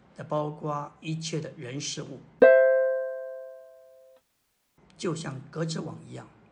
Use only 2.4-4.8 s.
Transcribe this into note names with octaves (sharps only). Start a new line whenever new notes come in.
C5 E5